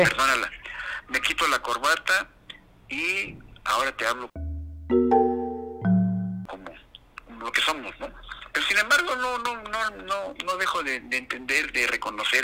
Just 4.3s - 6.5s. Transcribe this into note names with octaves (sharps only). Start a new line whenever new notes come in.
D#2
B3 F#4 A#4
A4 A#4 G5 A5
A2 F#3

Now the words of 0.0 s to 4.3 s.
Perdónala, me quito la corbata y ahora te hablo